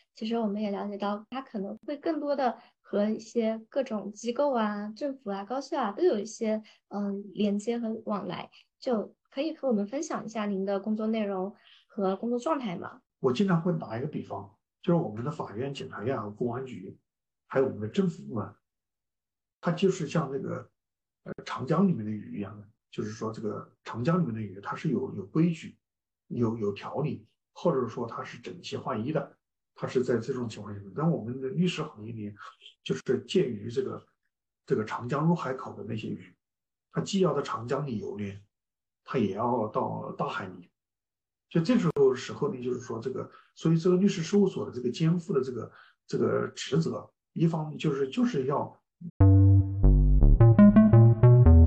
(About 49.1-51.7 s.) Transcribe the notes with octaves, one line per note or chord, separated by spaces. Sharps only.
G2
G1
D1
A#2
G#3
A3
A#2
B2
E2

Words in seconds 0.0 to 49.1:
其实我们也了解到，他可能会更多的和一些各种机构啊、政府啊、高校啊都有一些嗯连接和往来，就。可以和我们分享一下您的工作内容和工作状态吗？我经常会打一个比方，就是我们的法院、检察院和公安局，还有我们的政府部门，它就是像那个呃长江里面的鱼一样的，就是说这个长江里面的鱼，它是有有规矩、有有条理，或者说它是整齐划一的，它是在这种情况下。但我们的律师行业里，就是介于这个这个长江入海口的那些鱼，它既要在长江里游猎。他也要到大海里，就这时候时候呢，就是说这个，所以这个律师事务所的这个肩负的这个这个职责，一方面就是就是要，